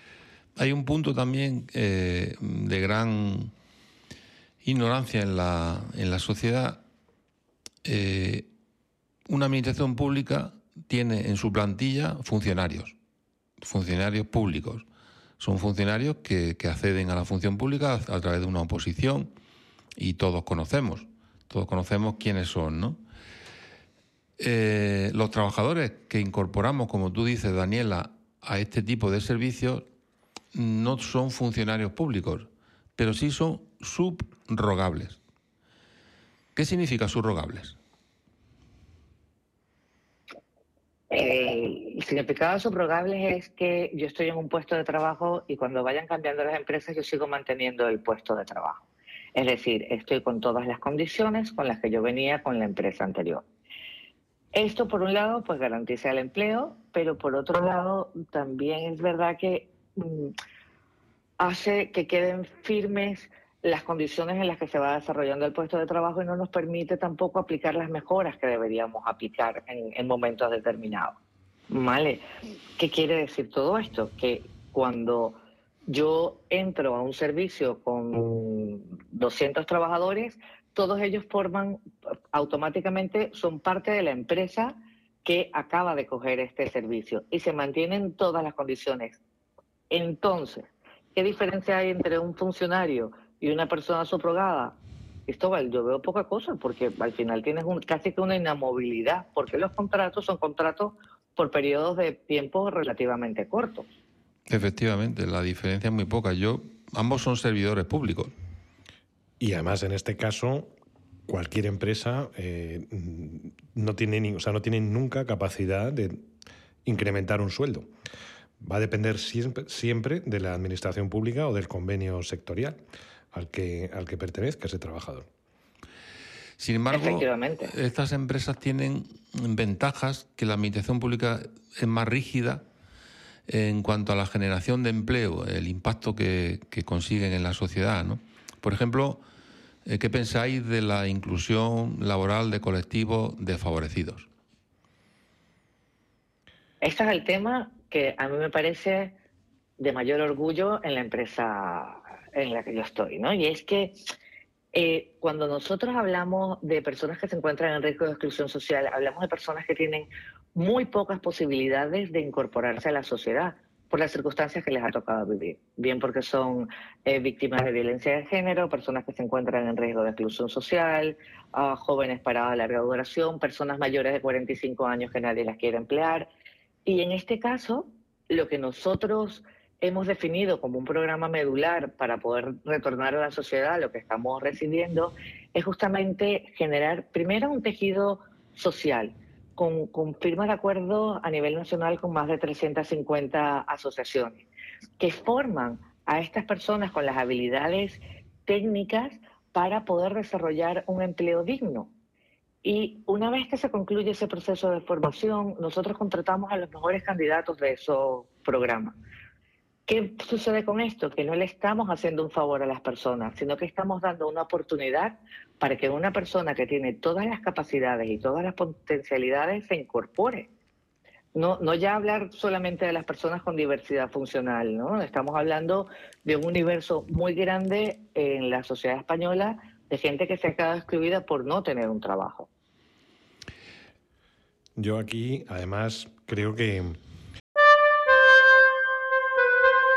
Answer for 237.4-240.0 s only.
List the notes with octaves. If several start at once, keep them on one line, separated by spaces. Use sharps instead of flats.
D5
C5
C5
B4
C5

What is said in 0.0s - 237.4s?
Hay un punto también eh, de gran ignorancia en la, en la sociedad. Eh, una administración pública tiene en su plantilla funcionarios, funcionarios públicos. Son funcionarios que, acceden a la función pública a, través de una oposición y todos conocemos, todos conocemos quiénes son, ¿no? Eh, los trabajadores que incorporamos, como tú dices, Daniela, a este tipo de servicios no son funcionarios públicos, pero sí son subrogables. ¿Qué significa subrogables? Eh, el significado de subrogables es que yo estoy en un puesto de trabajo y cuando vayan cambiando las empresas yo sigo manteniendo el puesto de trabajo. Es decir, estoy con todas las condiciones con las que yo venía con la empresa anterior. Esto, por un lado, pues garantiza el empleo, pero por otro lado, también es verdad que hace que queden firmes las condiciones en las que se va desarrollando el puesto de trabajo y no nos permite tampoco aplicar las mejoras que deberíamos aplicar en, momentos determinados. ¿Vale? ¿Qué quiere decir todo esto? Que cuando yo entro a un servicio con 200 trabajadores, todos ellos forman automáticamente, son parte de la empresa que acaba de coger este servicio y se mantienen todas las condiciones. Entonces, ¿qué diferencia hay entre un funcionario y una persona subrogada, Cristóbal, yo veo poca cosa porque al final tienes un, casi que una inamovilidad, porque los contratos son contratos por periodos de tiempo relativamente cortos. Efectivamente, la diferencia es muy poca. Yo, ambos son servidores públicos. Y además, en este caso, cualquier empresa eh, no tiene ni, o sea, no tiene nunca capacidad de incrementar un sueldo. Va a depender siempre, siempre de la administración pública o del convenio sectorial al que, al que pertenezca ese trabajador. Sin embargo, estas empresas tienen ventajas que la administración pública es más rígida en cuanto a la generación de empleo, el impacto que, consiguen en la sociedad. ¿no? Por ejemplo, eh, ¿qué pensáis de la inclusión laboral de colectivos desfavorecidos? Este es el tema que a mí me parece de mayor orgullo en la empresa en la que yo estoy, ¿no? Y es que eh, cuando nosotros hablamos de personas que se encuentran en riesgo de exclusión social, hablamos de personas que tienen muy pocas posibilidades de incorporarse a la sociedad por las circunstancias que les ha tocado vivir, bien porque son eh, víctimas de violencia de género, personas que se encuentran en riesgo de exclusión social, jóvenes para larga duración, personas mayores de 45 años que nadie las quiere emplear. Y en este caso, lo que nosotros hemos definido como un programa medular para poder retornar a la sociedad lo que estamos recibiendo es justamente generar primero un tejido social con, con firma de acuerdo a nivel nacional con más de 350 asociaciones que forman a estas personas con las habilidades técnicas para poder desarrollar un empleo digno. Y una vez que se concluye ese proceso de formación, nosotros contratamos a los mejores candidatos de esos programas. ¿Qué sucede con esto? Que no le estamos haciendo un favor a las personas, sino que estamos dando una oportunidad para que una persona que tiene todas las capacidades y todas las potencialidades se incorpore. No, no ya hablar solamente de las personas con diversidad funcional, ¿no? Estamos hablando de un universo muy grande en la sociedad española de gente que se ha quedado excluida por no tener un trabajo. Yo aquí, además, creo que